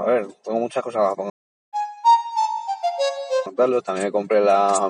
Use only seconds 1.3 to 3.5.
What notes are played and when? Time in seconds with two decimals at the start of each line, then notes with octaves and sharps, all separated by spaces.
1.73 G#5
2.04 A#5
2.36 A5
2.67 G5
2.83 F5
2.98 C#5
3.30 C5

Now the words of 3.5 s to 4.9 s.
contaros. También me compré la